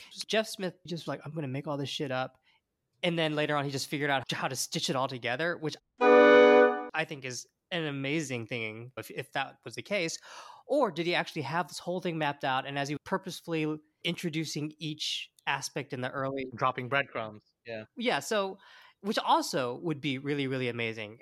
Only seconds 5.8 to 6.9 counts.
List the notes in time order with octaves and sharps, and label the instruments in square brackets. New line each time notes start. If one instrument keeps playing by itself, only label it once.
[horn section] B3 D4 G#4 B4 D5 F#5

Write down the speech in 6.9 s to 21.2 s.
i think is an amazing thing if, if that was the case. Or did he actually have this whole thing mapped out? And as he purposefully introducing each aspect in the early dropping breadcrumbs. Yeah. Yeah so which also would be really really amazing.